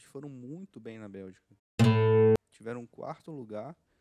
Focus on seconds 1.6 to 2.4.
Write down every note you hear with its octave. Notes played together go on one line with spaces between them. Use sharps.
A#2
A2